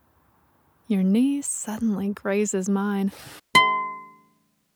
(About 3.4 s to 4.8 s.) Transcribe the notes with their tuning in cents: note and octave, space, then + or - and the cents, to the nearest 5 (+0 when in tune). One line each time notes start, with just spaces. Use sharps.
C6 -30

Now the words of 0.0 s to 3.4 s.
Your knee suddenly grazes mine,